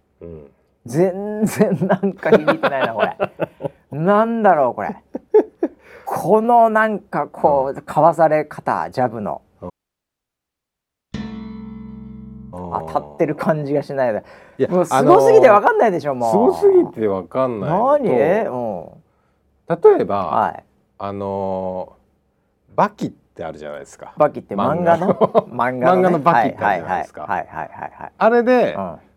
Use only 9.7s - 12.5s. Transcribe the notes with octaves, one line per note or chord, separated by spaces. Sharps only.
C2 A3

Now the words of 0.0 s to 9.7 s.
うん、全然なんか響いてないなこれ。なんだろうこれ。このなんかこうかわされ方ジャブの